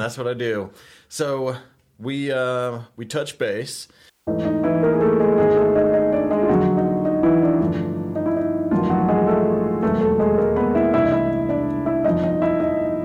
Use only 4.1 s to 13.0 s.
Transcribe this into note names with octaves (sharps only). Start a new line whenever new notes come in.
G#2 E3 A3 D#4
D#4
E3 E4
A#3 A#4
G#4
A3 A4
G#3 G#4
G#1 G#2 D#3 G#3 B3 G#4
A3 A4
D#4 D#5
D#4 D#5
D4 D5
G#3 G#4
F4
F2 D3 F3 F#3 A#3 F#4
D#4
D#4
E3 E4
D4
G2 D3 F3 A3
D#4
E4
D#4
A1 G2 D#3 F3 F#3 A#3 F4
F#3 F#4
G#3 G#4
A3 A4
E1 D#2 D#3 F#3 A3 B3 A4
A3 A4
G#3 G#4
A#3 A#4
B3 B4
E4 E5
C2 C3 E3 A3 D4 E4 E5
D#5
E4 E5
D4 D5
E4 E5
G1 F2 D3 F3 D#4 D#5
D#4 D#5
E4 E5
D#4 D#5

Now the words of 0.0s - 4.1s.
That's what I do. So we uh, we touch base,